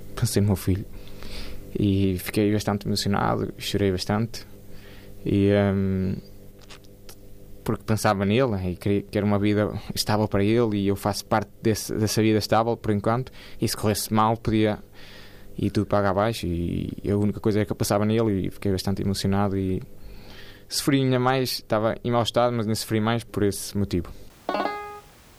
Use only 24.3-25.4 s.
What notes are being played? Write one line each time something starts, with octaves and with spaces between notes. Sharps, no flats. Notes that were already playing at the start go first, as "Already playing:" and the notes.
F#4
G#3
F#4
G#4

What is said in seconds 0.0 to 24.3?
Pensei no meu filho e fiquei bastante emocionado, chorei bastante e um, porque pensava nele e queria que era uma vida estável para ele e eu faço parte desse, dessa vida estável por enquanto e se corresse mal podia ir tudo para abaixo e a única coisa é que eu passava nele e fiquei bastante emocionado e Sofri ainda mais, estava em mau estado, mas ainda sofri mais por esse motivo.